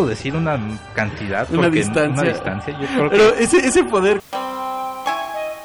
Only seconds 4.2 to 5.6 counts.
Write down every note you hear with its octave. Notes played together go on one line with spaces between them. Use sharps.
G3 C4 G5
E4 G#5 C#6
D#5